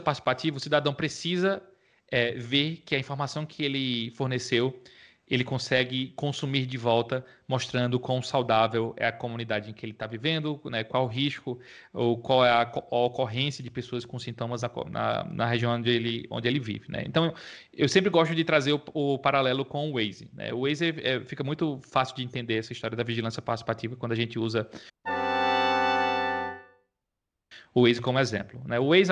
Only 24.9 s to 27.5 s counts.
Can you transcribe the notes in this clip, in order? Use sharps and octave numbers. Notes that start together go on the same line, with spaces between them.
F#2 C4 G4 B4 F#5 A5